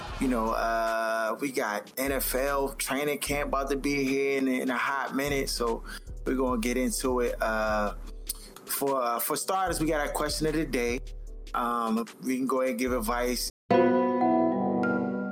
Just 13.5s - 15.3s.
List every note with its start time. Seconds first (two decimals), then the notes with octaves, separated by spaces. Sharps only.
13.71 B3 F4 F#4 C5 F5
14.21 B1 E4 F#5
14.52 G1 C2 B2 G3
14.83 F6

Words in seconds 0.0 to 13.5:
you know. Uh, we got NFL training camp about to be here in, in a hot minute, so we're gonna get into it. Uh, for uh, for starters, we got our question of the day. Um, we can go ahead and give advice.